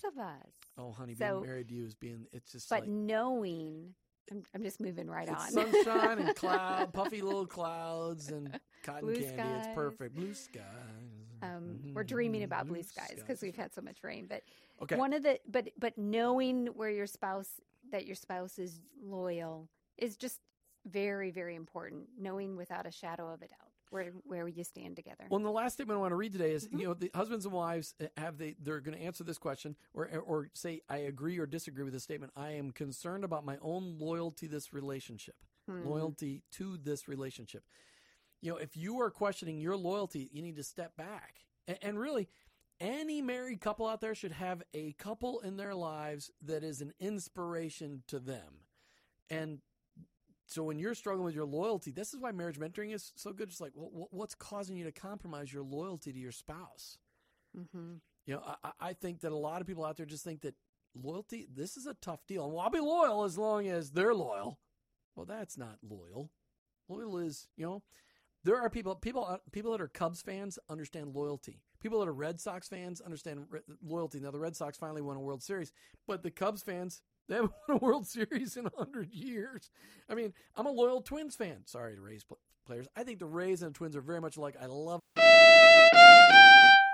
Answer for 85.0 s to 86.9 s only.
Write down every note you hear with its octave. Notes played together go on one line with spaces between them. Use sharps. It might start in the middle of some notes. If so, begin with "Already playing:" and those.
E5
F5
G5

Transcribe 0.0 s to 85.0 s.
of us. oh, honey, So- being married to you is being it's just But like knowing, I'm, I'm just moving right on. sunshine and cloud, puffy little clouds and cotton Blue candy. It's perfect. Blue skies. um, we're dreaming about blue Blue skies because we've had so much rain. But Okay. one of the but but knowing where your spouse that your spouse is loyal is just very very important. Knowing without a shadow of a doubt where where you stand together. Well, and the last statement I want to read today is, Mm-hmm. you know, the husbands and wives uh, have they they're going to answer this question or or say I agree or disagree with this statement. I am concerned about my own loyalty to this relationship, Hmm. loyalty to this relationship. You know, if you are questioning your loyalty, you need to step back. And, and really, any married couple out there should have a couple in their lives that is an inspiration to them. And so when you're struggling with your loyalty, this is why marriage mentoring is so good. It's like, well, what's causing you to compromise your loyalty to your spouse? hmm You know, I- I, I think that a lot of people out there just think that loyalty, this is a tough deal. And well, I'll be loyal as long as they're loyal. Well, that's not loyal. Loyal is, you know, there are people, people, uh, people that are Cubs fans understand loyalty. People that are Red Sox fans understand re- loyalty. Now, the Red Sox finally won a World Series, but the Cubs fans, they haven't won a World Series in 100 years. I mean, I'm a loyal Twins fan. Sorry to Rays players. I think the Rays and the Twins are very much alike. I love